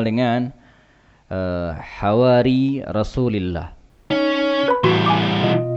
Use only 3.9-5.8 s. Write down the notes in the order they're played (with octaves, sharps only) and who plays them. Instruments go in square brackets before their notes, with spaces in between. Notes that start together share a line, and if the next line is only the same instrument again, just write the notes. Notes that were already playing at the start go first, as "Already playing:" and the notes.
[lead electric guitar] C#4 [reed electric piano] D#4
[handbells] B4 B5
[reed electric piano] A2 [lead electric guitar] E3 G3 [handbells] F#4 C6
[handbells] G#5 D6
[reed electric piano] B2 F4 D#5